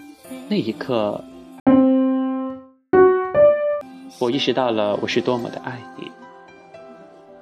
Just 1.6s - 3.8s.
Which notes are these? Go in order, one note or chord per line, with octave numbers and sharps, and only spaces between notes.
C4
F#4
D5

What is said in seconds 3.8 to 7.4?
我意识到了我是多么的爱你。